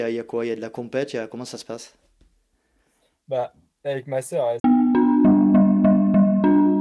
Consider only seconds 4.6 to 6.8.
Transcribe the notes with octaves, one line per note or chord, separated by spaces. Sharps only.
B3
D4
G3
G3
G3
G3
D4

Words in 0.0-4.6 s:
a, il y a quoi? Il y a de la compète, y a, comment ça se passe? Bah, avec ma sœur,